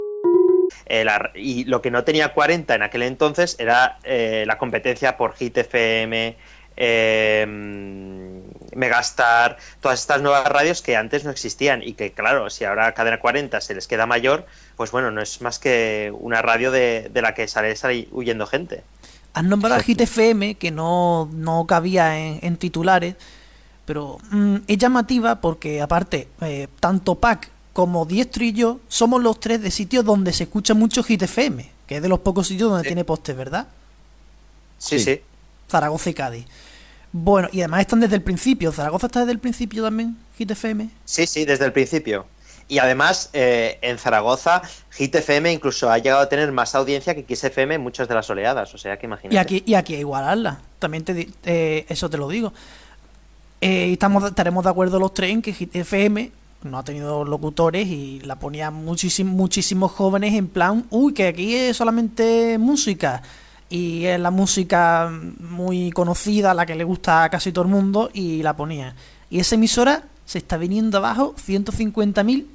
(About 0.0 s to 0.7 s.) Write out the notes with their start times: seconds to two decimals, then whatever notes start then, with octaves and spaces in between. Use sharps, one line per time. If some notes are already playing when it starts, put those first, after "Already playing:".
Already playing: G#4
0.24 F4
0.34 F#4
0.48 F#4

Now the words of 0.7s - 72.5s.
Eh, y lo que no tenía 40 en aquel entonces era eh, la competencia por Hit FM, em, Megastar, todas estas nuevas radios que antes no existían y que, claro, si ahora Cadena 40 se les queda mayor, pues bueno, no es más que una radio de, de la que sale, sale huyendo gente. Han nombrado a Hit FM, que no, cabía en, titulares, pero mm, es llamativa porque, aparte, eh, tanto Pac como Diestro y yo somos los tres de sitios donde se escucha mucho Hit FM, que es de los pocos sitios donde tiene postes, ¿verdad? Sí, sí, Zaragoza y Cádiz. Bueno, y además están desde el principio. ¿Zaragoza está desde el principio también, Hit FM? Sí, sí, desde el principio. Y además, eh, en Zaragoza, Hit FM incluso ha llegado a tener más audiencia que XFM en muchas de las oleadas. O sea, que imagínate. Y aquí, y aquí a igualarla. También te, eh, eso te lo digo. Eh, estamos, estaremos de acuerdo los tres en que Hit FM no ha tenido locutores y la ponían muchísimos muchísimos jóvenes en plan, uy, que aquí es solamente música. Y es la música muy conocida, la que le gusta a casi todo el mundo, y la ponía. Y esa emisora se está viniendo abajo 150.000.